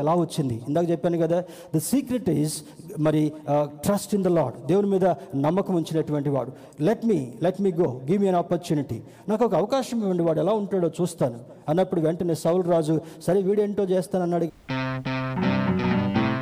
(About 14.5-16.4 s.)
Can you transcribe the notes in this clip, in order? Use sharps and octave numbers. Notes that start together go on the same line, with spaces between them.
C3
C3
F#2
G2 C3
F#2
F#2 B2
G2
A2 C3